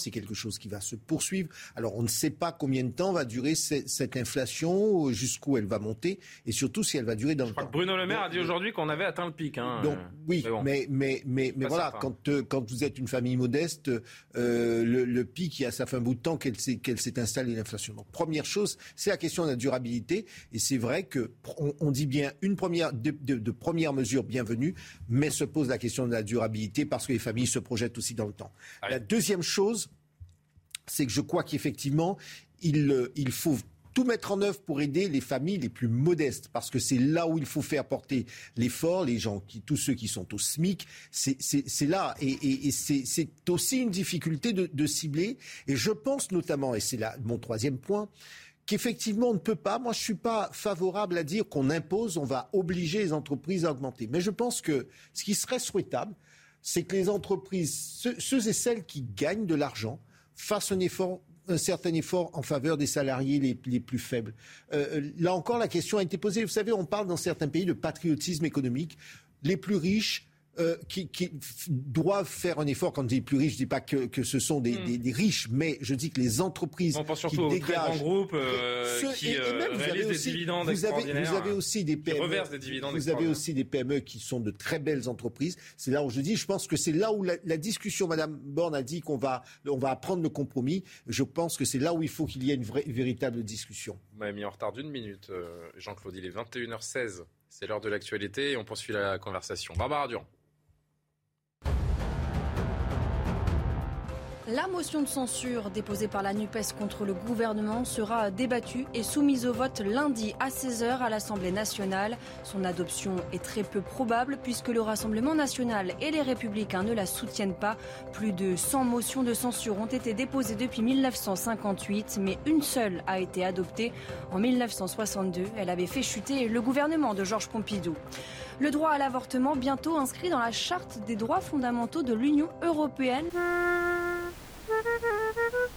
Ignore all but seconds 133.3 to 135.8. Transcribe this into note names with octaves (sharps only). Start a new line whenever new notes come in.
F4
A4
A#4
A#4
G#4
A4
A#4
B4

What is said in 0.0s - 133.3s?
C'est quelque chose qui va se poursuivre. Alors, on ne sait pas pas combien de temps va durer cette, inflation, jusqu'où elle va monter, et surtout si elle va durer dans le temps. Bruno Le Maire a dit aujourd'hui qu'on avait atteint le pic. Hein. Donc, oui, mais, mais, mais, mais, voilà, quand, euh, quand vous êtes une famille modeste, euh, le, pic, il y a ça fait un bout de temps qu'elle s'est, qu'elle s'est installée, l'inflation. Donc, première chose, c'est la question de la durabilité, et c'est vrai que on, dit bien une première, de, de, première mesure bienvenue, mais se pose la question de la durabilité parce que les familles se projettent aussi dans le temps. La deuxième chose, c'est que je crois qu'effectivement, il, euh, il faut tout mettre en œuvre pour aider les familles les plus modestes, parce que c'est là où il faut faire porter l'effort, les gens, tous ceux qui sont au SMIC, c'est là, et, c'est aussi une difficulté de, cibler, et je pense notamment, et c'est là mon troisième point, qu'effectivement on ne peut pas, moi je suis pas favorable à dire qu'on impose, on va obliger les entreprises à augmenter, mais je pense que ce qui serait souhaitable, c'est que les entreprises, ceux, et celles qui gagnent de l'argent, fassent un effort un certain effort en faveur des salariés les, plus faibles. Euh, euh, là encore, la question a été posée. Vous savez, on parle dans certains pays de patriotisme économique. Les plus riches euh, qui, qui, doivent faire un effort. Quand je dis plus riches, je dis pas que, que ce sont des, hmm. des, des, riches, mais je dis que les entreprises On pense surtout aux dégagent, très grands groupes euh, qui et, même, vous avez aussi, des dividendes vous avez, vous avez aussi des PME, des dividendes vous avez aussi des PME qui sont de très belles entreprises. C'est là où je dis, je pense que c'est là où la, la, discussion, Madame Borne a dit qu'on va, on va apprendre le compromis. Je pense que c'est là où il faut qu'il y ait une, vraie, une véritable discussion. Vous m'avez mis en retard d'une minute, euh, Jean-Claude. Il est 21h16. C'est l'heure de l'actualité et on poursuit la conversation. Barbara Durand. La motion de censure déposée par la NUPES contre le gouvernement sera débattue et soumise au vote lundi à 16h à l'Assemblée nationale. Son adoption est très peu probable puisque le Rassemblement national et les républicains ne la soutiennent pas. Plus de 100 motions de censure ont été déposées depuis 1958, mais une seule a été adoptée en 1962. Elle avait fait chuter le gouvernement de Georges Pompidou. Le droit à l'avortement bientôt inscrit dans la charte des droits fondamentaux de l'Union européenne.